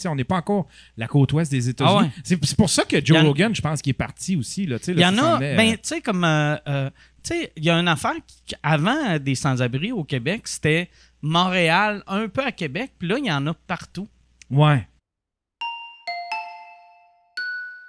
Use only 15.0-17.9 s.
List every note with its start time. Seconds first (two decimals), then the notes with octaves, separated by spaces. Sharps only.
15.61 A#5
16.07 F5
16.32 A5
17.37 F#6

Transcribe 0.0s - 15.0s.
On n'est pas encore la côte ouest des États-Unis. Ah ouais. C'est c'est pour ça que Joe Rogan, je pense qu'il est parti aussi. Là, Il y en a, ben, euh, tu sais, comme, euh, euh, tu sais, il y a une affaire qui, avant des sans-abri au Québec, c'était Montréal, un peu à Québec, puis là, il y en a partout. ouais.